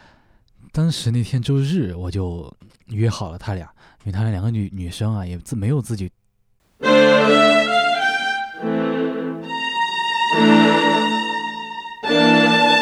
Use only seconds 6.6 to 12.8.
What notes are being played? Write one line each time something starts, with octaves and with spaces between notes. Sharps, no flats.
D3 A3 D4 C5
E5
F5
G5
E3 A3 C4
A#5
E3 A3 D4
E3 A#3 D4 A5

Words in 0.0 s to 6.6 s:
当时那天周日，我就约好了他俩。因为他那两个女女生啊，也自没有自己